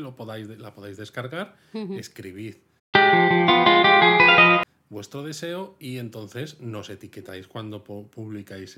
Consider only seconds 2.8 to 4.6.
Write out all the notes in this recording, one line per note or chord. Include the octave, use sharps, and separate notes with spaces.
G#3 G4
F3
F3
B3 F4
G#3 F4
G#3 G4
F3 G#4
F3 B4
F5
F3 D#5